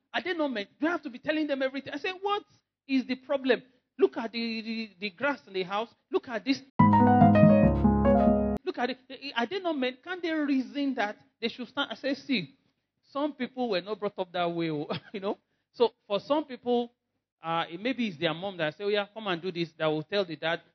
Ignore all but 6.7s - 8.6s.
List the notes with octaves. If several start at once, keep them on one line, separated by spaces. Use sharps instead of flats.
G#2 B5
A#5
B3
F#5
G#2 F5
D#5
G#2
C#5
C#2
G#3
B3 C#5
F5
D#5
G#3